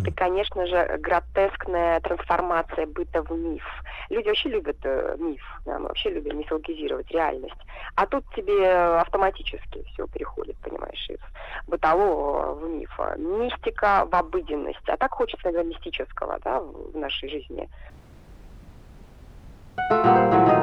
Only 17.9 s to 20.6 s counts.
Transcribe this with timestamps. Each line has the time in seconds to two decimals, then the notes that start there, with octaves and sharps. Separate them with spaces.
19.78 F#5
19.90 A3 F4 F#4 A4
20.04 A#2 G3 A#3 B3
20.16 C5
20.31 A#2 E3 F#3 A3
20.46 D#3 D#4 D#5 F5